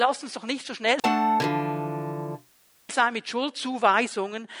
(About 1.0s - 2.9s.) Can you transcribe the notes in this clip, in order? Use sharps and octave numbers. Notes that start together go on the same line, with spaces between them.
A3 D4 A4 F#5 A5
D3 E3 F3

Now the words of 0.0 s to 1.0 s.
lasst uns doch nicht so schnell